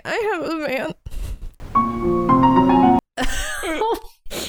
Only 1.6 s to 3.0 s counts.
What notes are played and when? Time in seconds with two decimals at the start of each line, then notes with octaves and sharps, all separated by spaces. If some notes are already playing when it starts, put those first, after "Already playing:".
1.75 A#2 C#6
2.02 F3
2.29 C3 C6
2.43 A#5
2.56 F#3 A#5
2.69 G#5
2.83 A#2 F#5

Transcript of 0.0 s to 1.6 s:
I have a van.